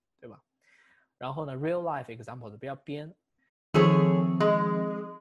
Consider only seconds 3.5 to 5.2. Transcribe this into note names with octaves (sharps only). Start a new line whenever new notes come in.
D#3 F3 A3 C4 G#4 C#5
G#3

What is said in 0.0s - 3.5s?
对吧？然后呢，real life examples 不要编，